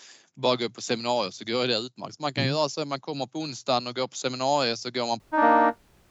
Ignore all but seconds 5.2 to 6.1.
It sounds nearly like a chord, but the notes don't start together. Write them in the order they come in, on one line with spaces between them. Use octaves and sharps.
D#4 D4 A#3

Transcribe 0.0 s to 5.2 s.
bara gå på seminarier så går det utmärkt. Man kan Mm. ju göra så att man kommer på onsdagen och går på seminarier så går man